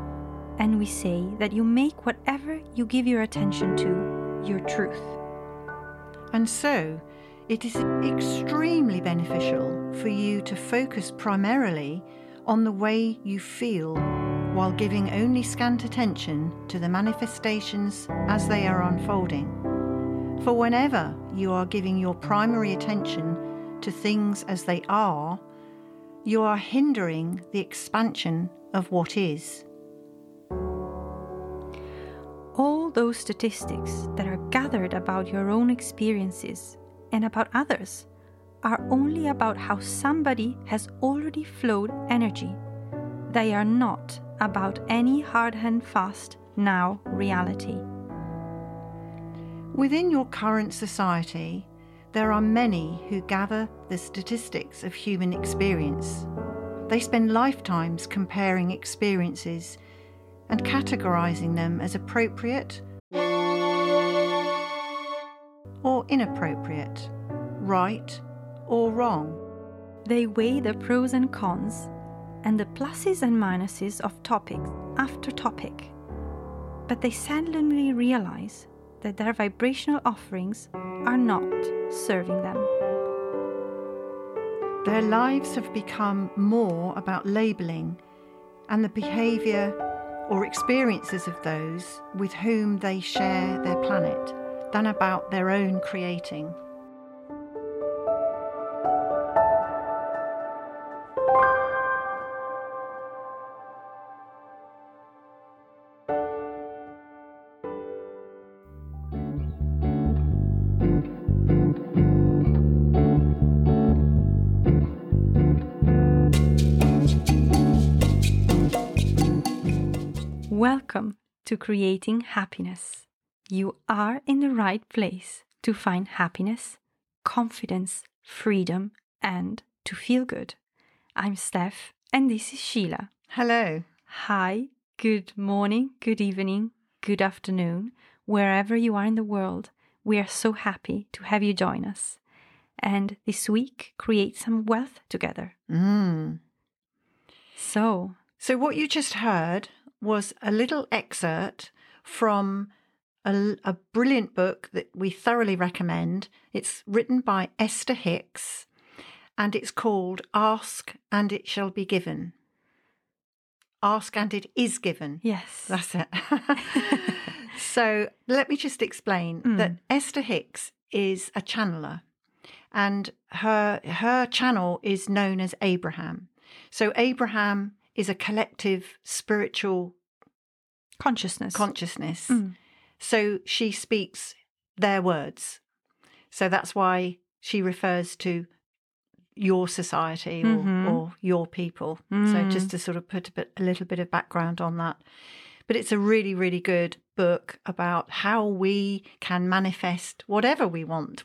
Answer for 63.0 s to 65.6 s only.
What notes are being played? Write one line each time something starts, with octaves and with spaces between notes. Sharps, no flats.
F3 D4 C#6